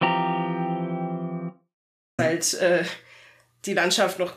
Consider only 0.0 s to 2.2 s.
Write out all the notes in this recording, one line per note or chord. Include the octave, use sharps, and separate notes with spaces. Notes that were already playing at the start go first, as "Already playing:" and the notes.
E3 F3 C4 G4 A#5